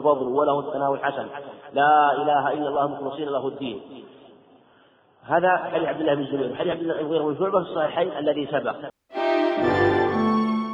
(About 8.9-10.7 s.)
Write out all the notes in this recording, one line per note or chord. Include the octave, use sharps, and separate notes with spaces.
D#4 F4 G4 E5
G1 B2 D3 F3 G4 A6
A3 C#6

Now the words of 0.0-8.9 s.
الفضل وله الثناء الحسن لا إله إلا الله مخلصين له الدين. هذا حديث عبد الله بن الزبير حديث عبد الله بن شعبة في الصحيحين الذي سبق.